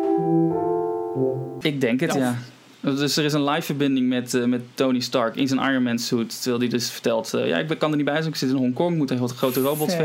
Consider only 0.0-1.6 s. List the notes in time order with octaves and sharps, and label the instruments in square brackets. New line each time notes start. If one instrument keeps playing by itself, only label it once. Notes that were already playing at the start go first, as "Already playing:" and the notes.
Already playing: [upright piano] E4 G4
[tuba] E3
[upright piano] F4 A4
[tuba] C3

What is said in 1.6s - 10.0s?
Ik denk het, Ja. ja. Dus er is een live verbinding met, eh, met Tony Stark in zijn Iron Man suit. Terwijl hij dus vertelt, eh, ja, ik kan er niet bij zijn. Ik zit in Hongkong, ik moet tegen wat grote robots Vet.